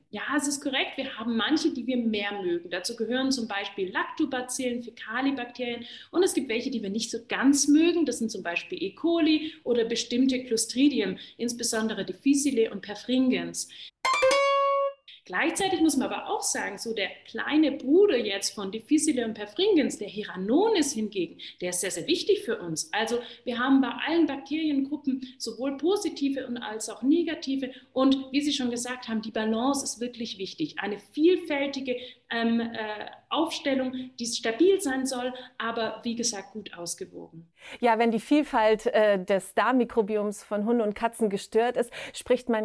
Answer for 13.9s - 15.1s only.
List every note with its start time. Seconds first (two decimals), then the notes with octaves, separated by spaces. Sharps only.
14.05 C6
14.13 D6
14.22 C5
14.31 C#5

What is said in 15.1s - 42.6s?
Gleichzeitig muss man aber auch sagen, so der kleine Bruder jetzt von Difficile und Perfringens, der Hiranonis hingegen, der ist sehr, sehr wichtig für uns. Also wir haben bei allen Bakteriengruppen sowohl positive und als auch negative. Und wie Sie schon gesagt haben, die Balance ist wirklich wichtig. Eine vielfältige ähm, äh, Aufstellung, die stabil sein soll, aber wie gesagt gut ausgewogen. Ja, wenn die Vielfalt äh, des Darmmikrobioms von Hunden und Katzen gestört ist, spricht man